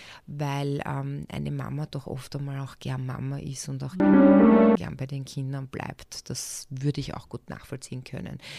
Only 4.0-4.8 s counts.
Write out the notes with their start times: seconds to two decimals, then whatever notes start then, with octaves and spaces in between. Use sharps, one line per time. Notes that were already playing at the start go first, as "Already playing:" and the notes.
Already playing: G3 D4 E4
4.13 C#4
4.39 A3 A#3